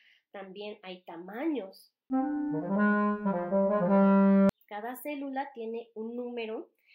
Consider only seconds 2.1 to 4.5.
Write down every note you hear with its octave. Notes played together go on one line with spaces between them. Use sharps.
C4
D4
D#3
F3
G3
G#3
G3
F3
G3
G#3
F3
G3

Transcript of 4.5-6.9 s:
Cada célula tiene un número